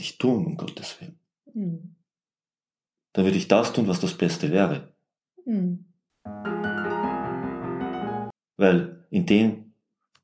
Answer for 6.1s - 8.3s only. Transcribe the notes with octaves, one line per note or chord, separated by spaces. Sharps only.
G#2
F3 G#3 F6
G#2 F#6
F6
F3 G#3
A#5
C2 G#5
C3 F3
C2
C3 F3
C2 F#5
F#5
A#2 G#3
G#5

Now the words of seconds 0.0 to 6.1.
nicht tun, um Gottes Willen. Mhm. Dann würde ich das tun, was das Beste wäre. Mhm.